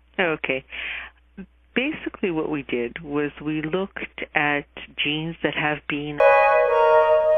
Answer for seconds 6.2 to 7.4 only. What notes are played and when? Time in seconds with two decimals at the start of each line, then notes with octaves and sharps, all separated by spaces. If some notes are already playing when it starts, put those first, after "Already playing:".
Already playing: B4 C#5 D#5 G#5 C#6
6.65 A#4 D#5 A#5 C#6
7.22 D#5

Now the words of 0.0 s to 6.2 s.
Okay. Basically, what we did was we looked at genes that have been